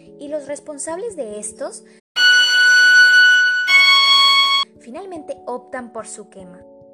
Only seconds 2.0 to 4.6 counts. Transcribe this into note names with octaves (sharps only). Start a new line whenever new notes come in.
F#6
C#6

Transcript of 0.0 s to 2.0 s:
y los responsables de estos